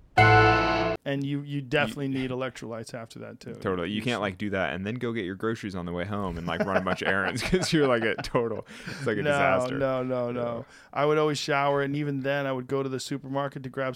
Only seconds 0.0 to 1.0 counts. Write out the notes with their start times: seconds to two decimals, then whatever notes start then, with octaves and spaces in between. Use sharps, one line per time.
0.18 A1 F3 E4 A4 F#5 C6